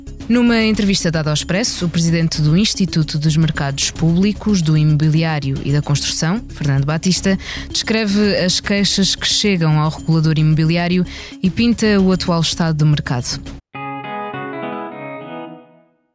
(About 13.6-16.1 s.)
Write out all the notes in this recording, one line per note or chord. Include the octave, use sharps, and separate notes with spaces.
C#3 G#4
G#3 B3 G#4
C#3 F#4
E4
G#3 B3
E4
C#3 D#4
E3 B3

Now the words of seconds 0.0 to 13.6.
Numa entrevista dada ao Expresso, o presidente do Instituto dos Mercados Públicos, do Imobiliário e da Construção, Fernando Batista, descreve as queixas que chegam ao regulador imobiliário e pinta o atual estado do mercado.